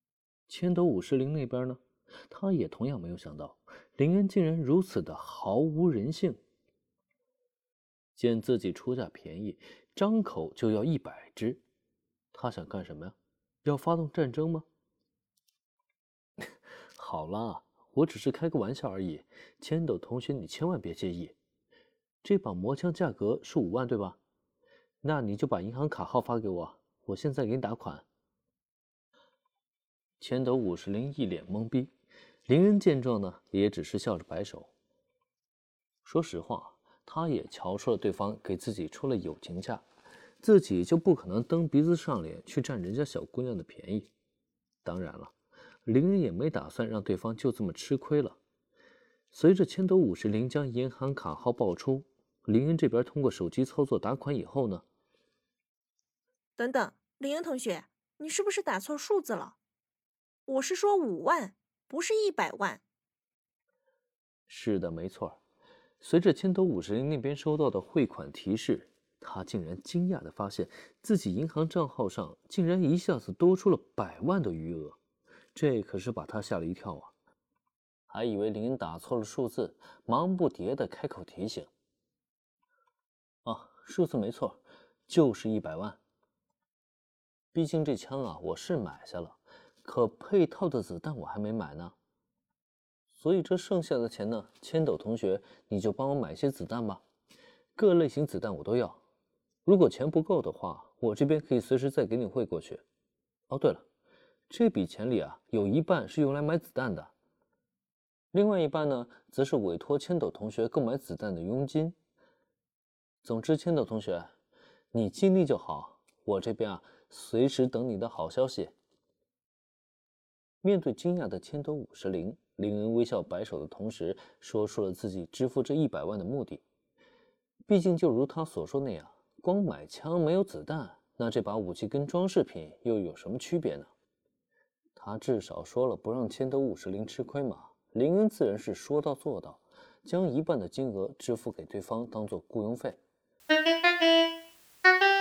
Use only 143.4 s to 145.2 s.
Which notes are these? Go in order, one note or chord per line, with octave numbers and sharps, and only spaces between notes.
D#4
E4
F4
E4
F#4
G4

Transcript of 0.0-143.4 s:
千斗五十铃那边呢，他也同样没有想到林恩竟然如此的毫无人性。见自己出价便宜，张口就要一百只，他想干什么呀？要发动战争吗？好了，我只是开个玩笑而已，千斗同学，你千万别介意。这把魔枪价格是五万，对吧？那你就把银行卡号发给我，我现在给你打款。千斗五十铃一脸懵逼，林恩见状呢，也只是笑着摆手。说实话。他也瞧出了对方给自己出了友情价，自己就不可能蹬鼻子上脸去占人家小姑娘的便宜。当然了，林恩也没打算让对方就这么吃亏了。随着千斗五十铃将银行卡号报出，林恩这边通过手机操作打款以后呢？等等，林恩同学，你是不是打错数字了？我是说五万，不是一百万。是的，没错。随着千斗五十铃那边收到的汇款提示，他竟然惊讶地发现自己银行账号上竟然一下子多出了百万的余额，这可是把他吓了一跳啊！还以为林打错了数字，忙不迭地开口提醒：“啊，数字没错，就是一百万。毕竟这枪啊，我是买下了，可配套的子弹我还没买呢。”所以这剩下的钱呢，千斗同学，你就帮我买些子弹吧，各类型子弹我都要。如果钱不够的话，我这边可以随时再给你汇过去。哦，对了，这笔钱里啊，有一半是用来买子弹的，另外一半呢，则是委托千斗同学购买子弹的佣金。总之，千斗同学，你尽力就好，我这边啊，随时等你的好消息。面对惊讶的千斗五十铃。林恩微笑摆手的同时，说出了自己支付这一百万的目的。毕竟，就如他所说那样，光买枪没有子弹，那这把武器跟装饰品又有什么区别呢？他至少说了不让千斗五十铃吃亏嘛。林恩自然是说到做到，将一半的金额支付给对方当做雇佣费。